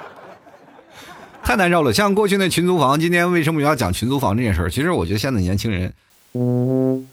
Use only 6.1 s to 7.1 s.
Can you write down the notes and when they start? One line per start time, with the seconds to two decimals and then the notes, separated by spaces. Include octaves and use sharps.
6.35 B2
6.66 C3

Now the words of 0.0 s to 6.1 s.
太难受了。像过去那群租房，今天为什么要讲群租房这件事儿？其实我觉得现在年轻人